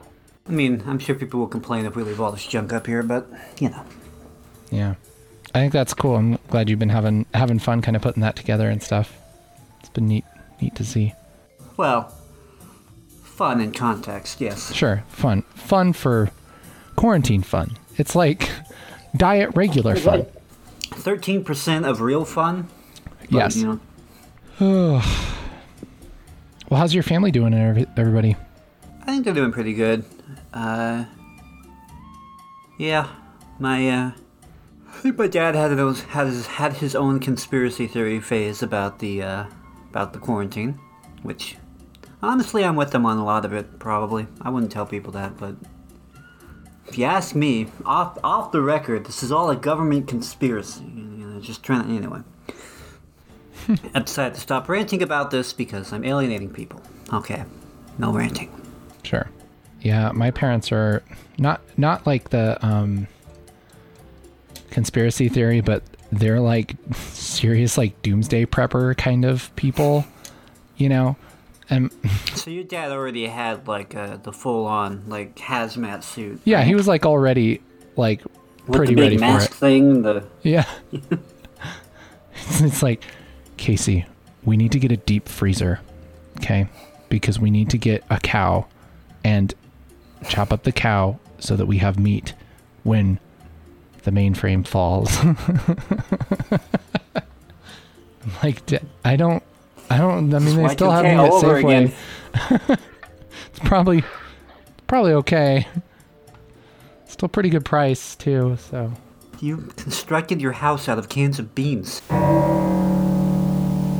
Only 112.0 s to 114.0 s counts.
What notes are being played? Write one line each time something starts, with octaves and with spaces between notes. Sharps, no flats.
F#1 D2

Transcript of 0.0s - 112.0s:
I mean, I'm sure people will complain if we leave all this junk up here, but you know. Yeah. I think that's cool. I'm glad you've been having having fun kind of putting that together and stuff. It's been neat neat to see. Well, fun in context, yes. Sure, fun. Fun for quarantine fun. It's like diet regular fun. Thirteen percent of real fun. but, Yes. You know, Well, how's your family doing everybody? I think they're doing pretty good. Uh, yeah, my uh, I think my dad had had his, had his own conspiracy theory phase about the uh, about the quarantine, which honestly I'm with them on a lot of it. Probably I wouldn't tell people that, but if you ask me, off off the record, this is all a government conspiracy. You know, just trying to anyway. I decided to stop ranting about this because I'm alienating people. Okay, no ranting. Sure. Yeah, my parents are not not like the um conspiracy theory, but they're like serious like doomsday prepper kind of people, you know. And So your dad already had like uh, the full-on like hazmat suit. yeah, he was like already like with pretty ready for it. thing. The Yeah. it's like, Casey, we need to get a deep freezer, okay? Because we need to get a cow and chop up the cow so that we have meat when the mainframe falls. Like, I don't, I don't. I mean, they still have Y2K meat at Safeway. It's probably, probably okay. Still pretty good price too. So You constructed your house out of cans of beans.